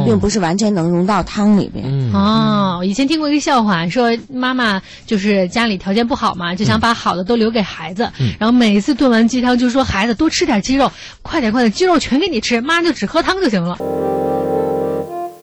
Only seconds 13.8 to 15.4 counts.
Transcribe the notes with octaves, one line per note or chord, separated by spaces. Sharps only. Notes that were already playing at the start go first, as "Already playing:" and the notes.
Already playing: F2 D#3 G3 C4
G4
G4
A4
G4
F4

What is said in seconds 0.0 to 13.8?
并不是完全能融到汤里边。嗯。哦，以前听过一个笑话，说妈妈就是家里条件不好嘛，就想把好的都留给孩子，嗯。然后每一次炖完鸡汤就说孩子多吃点鸡肉，快点快点，鸡肉全给你吃，妈就只喝汤就行了。